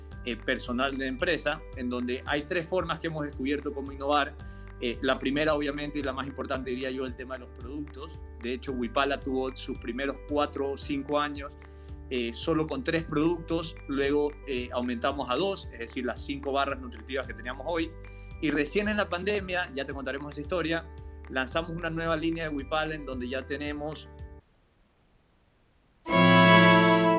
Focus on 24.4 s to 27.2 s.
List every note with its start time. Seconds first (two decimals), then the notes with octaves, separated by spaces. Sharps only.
26.10 A2 F3 C4 E4 C#5
26.49 A3